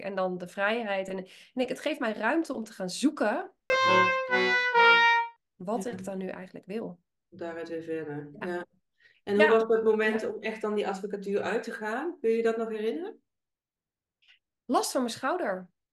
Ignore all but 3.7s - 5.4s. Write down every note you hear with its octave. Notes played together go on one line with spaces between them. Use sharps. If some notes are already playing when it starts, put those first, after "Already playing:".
Already playing: C5
A2 F#3
B2 F#3 B4
A#2 F3 A#4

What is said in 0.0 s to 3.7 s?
En dan de vrijheid. En, en ik, het geeft mij ruimte om te gaan zoeken